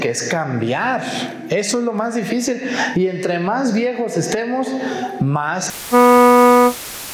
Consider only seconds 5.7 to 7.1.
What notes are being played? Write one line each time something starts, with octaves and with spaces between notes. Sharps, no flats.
B3